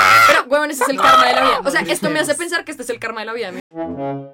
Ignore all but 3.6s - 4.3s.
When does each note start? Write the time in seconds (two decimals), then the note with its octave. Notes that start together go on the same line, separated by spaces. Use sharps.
3.74 E3
3.83 F2
3.93 C#3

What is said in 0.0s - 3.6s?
Pero, huevón, ese es el karma de la vida. O sea, esto me hace pensar que este es el karma de la vida de